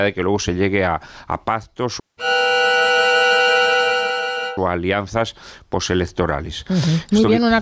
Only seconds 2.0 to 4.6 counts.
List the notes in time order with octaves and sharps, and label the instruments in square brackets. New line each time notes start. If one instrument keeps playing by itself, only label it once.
[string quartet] A#4 B4 E5 G5 F6 F#6